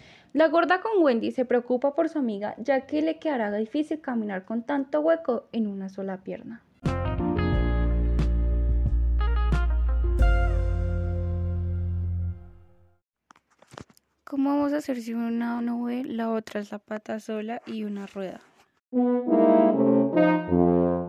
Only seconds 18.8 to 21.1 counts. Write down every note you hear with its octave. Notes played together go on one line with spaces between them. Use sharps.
B3
G3 G#3 A#3 D#4 E4
C3 A3 C#4
F3 D#4
F2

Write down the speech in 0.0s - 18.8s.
La gorda con Wendy se preocupa por su amiga ya que le quedará difícil caminar con tanto hueco en una sola pierna. ¿Cómo vamos a hacer si una no ve, la otra es la pata sola y una rueda?